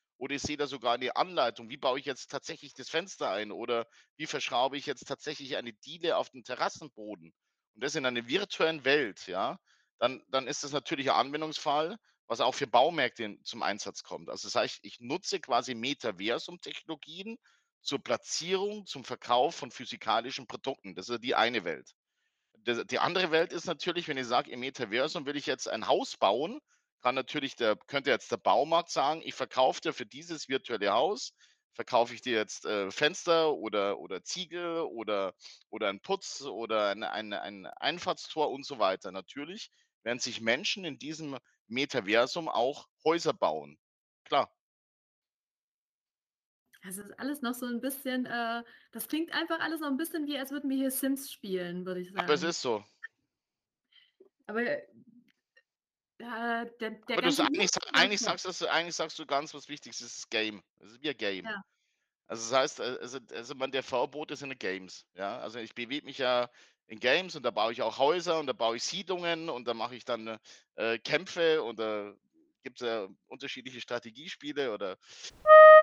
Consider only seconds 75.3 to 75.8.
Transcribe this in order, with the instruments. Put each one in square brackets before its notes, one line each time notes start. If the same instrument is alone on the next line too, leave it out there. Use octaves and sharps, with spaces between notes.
[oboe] D#5